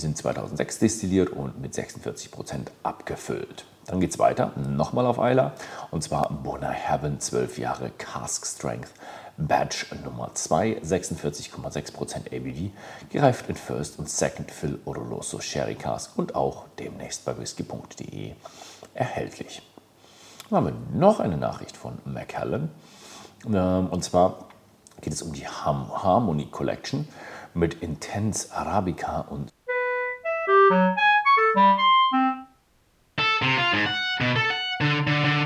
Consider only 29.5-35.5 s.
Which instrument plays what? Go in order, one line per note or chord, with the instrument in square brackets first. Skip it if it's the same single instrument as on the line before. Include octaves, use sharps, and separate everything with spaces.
[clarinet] B4
E5
G4
F#3
G#5
C#6
A4
G3
C6
C4
[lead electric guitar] A4
C3
F4
G#2
F#5
B2
A4
F#5
D3
D3
D3